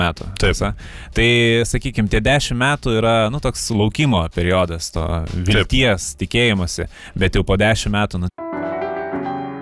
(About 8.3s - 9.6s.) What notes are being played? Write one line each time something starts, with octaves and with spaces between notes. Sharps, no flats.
E4
F#2 E3 D4
E4
F#4
G4
G4
E2 C#3 F#3
G5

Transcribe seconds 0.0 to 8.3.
metų. Taip. Tiesa? Tai, sakykime, tie dešimt metų yra, nu, toks laukimo periodas, to vilties, tikėjimasi, bet jau po dešimt metų, nu,